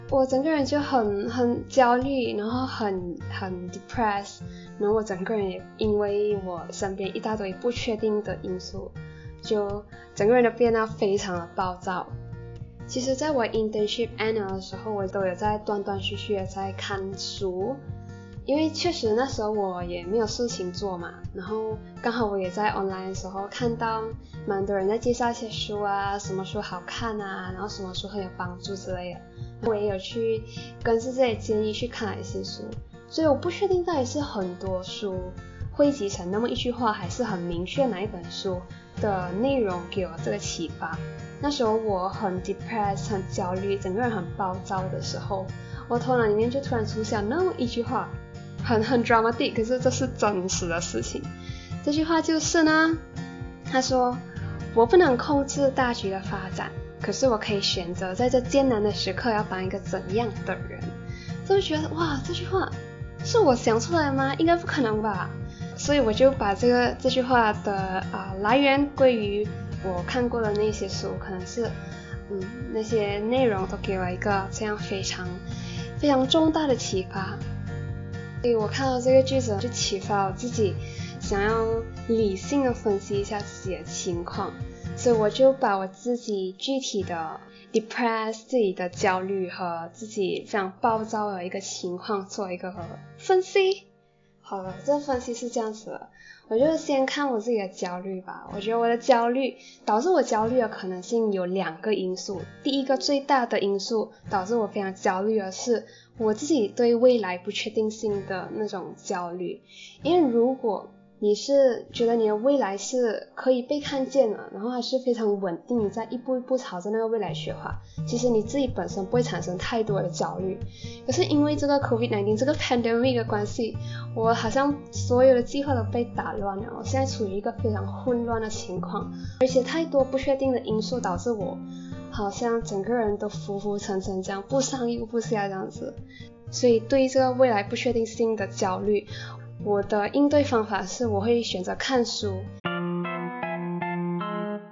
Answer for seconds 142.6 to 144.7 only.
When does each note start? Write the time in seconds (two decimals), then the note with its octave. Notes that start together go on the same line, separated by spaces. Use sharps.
142.65 F3 D5 F5
143.04 B3 C5 E5
143.43 F3 E5 G#5
143.81 F3 F5 A5
144.20 G#3 C6 E6